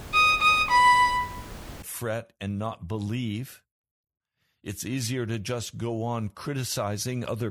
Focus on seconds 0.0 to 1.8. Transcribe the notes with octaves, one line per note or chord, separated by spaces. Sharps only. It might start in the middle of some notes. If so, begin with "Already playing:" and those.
D#6
D#6
B5